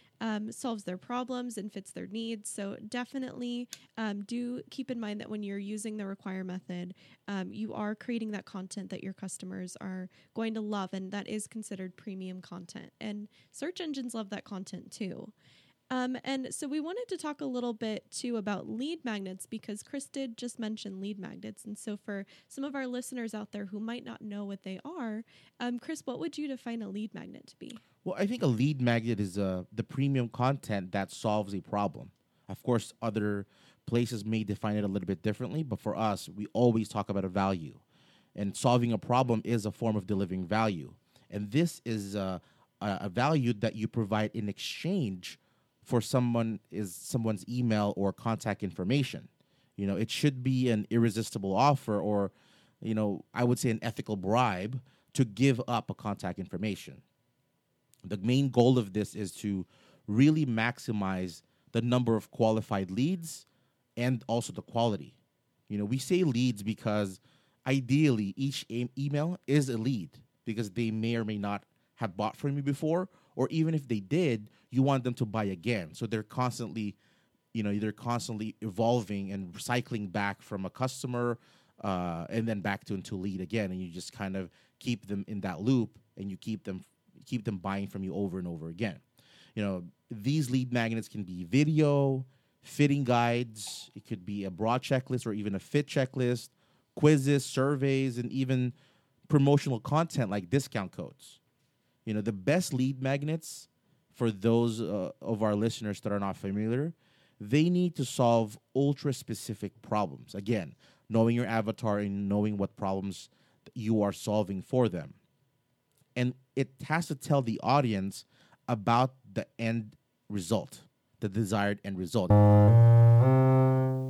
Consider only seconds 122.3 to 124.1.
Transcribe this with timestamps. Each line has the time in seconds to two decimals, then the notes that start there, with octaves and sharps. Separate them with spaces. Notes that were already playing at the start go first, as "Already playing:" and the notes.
Already playing: G#2
122.68 A#2
123.23 C3